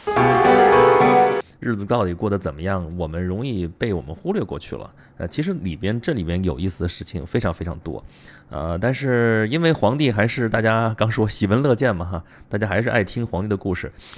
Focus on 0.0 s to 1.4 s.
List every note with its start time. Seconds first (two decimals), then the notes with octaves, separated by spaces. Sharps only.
0.07 G#4
0.16 B2 F4 G4
0.30 F#4 G#4
0.44 G3 B3 G4 A4
0.58 G#4 A#4
0.72 B2 A4 B4
1.00 G3 B3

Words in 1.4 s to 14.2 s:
日子到底过得怎么样？我们容易被我们忽略过去了。呃，其实里边这里边有意思的事情非常非常多，呃，但是因为皇帝还是大家刚说喜闻乐见嘛，哈，大家还是爱听皇帝的故事。